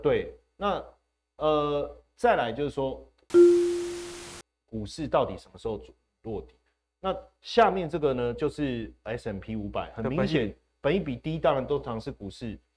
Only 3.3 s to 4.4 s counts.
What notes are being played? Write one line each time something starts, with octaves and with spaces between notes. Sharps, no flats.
F4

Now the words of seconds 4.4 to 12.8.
股市到底什么时候落底？那下面这个呢，就是 S M P 五百，很明显，本益比低，当然都常是股市